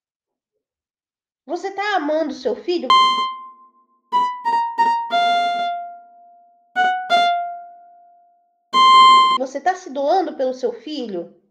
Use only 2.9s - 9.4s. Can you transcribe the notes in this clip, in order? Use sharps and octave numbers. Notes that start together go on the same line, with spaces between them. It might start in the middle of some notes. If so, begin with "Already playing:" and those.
Already playing: C6
B5
A#5
A#5
F5
F#5
F5
C6